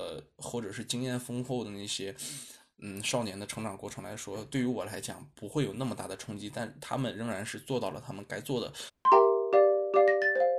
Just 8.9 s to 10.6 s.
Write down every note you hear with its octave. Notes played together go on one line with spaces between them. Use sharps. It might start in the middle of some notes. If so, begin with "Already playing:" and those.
C6
G4 A#4 E5 G5 A#5
G4 D5 F5
G4 D5 F5 D6
A#6
A6
C5 F5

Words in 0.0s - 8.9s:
呃，或者是经验丰厚的那些，嗯，少年的成长过程来说，对于我来讲不会有那么大的冲击，但他们仍然是做到了他们该做的